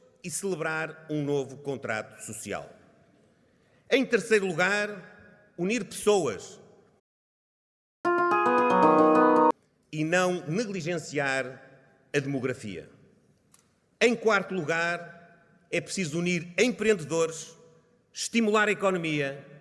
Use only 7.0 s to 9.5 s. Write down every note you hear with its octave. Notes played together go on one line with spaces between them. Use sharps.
F4
F4
G#4
B3
G#4
F#3
D#3
D#3
B3
A#5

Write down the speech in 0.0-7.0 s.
e celebrar um novo contrato social. Em terceiro lugar, unir pessoas